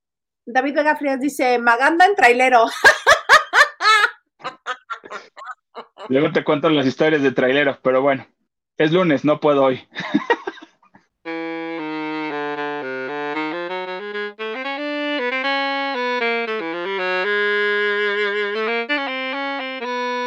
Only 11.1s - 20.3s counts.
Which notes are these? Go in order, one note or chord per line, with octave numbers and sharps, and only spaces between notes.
E3
D#3
D3
D3
C3
D3
D#3
F3
F#3
F#3
G#3
G#3
A3
C4
C#4
D4
B3
C4
C#4
B3
A#3
A3
E3
F3
G3
F#3
G#3
A3
A#3
D4
C#4
C4
C#4
C4
A#3
B3